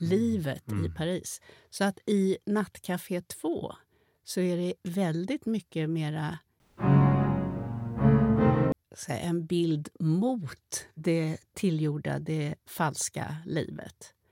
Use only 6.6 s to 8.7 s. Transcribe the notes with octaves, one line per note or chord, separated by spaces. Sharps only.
G1 C#3 F#3 G#3
A#2
C#2 A2 C#3 G#3 A3
F1 D#3 A3 C4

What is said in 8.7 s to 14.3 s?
säga, en bild mot det tillgjorda, det falska livet.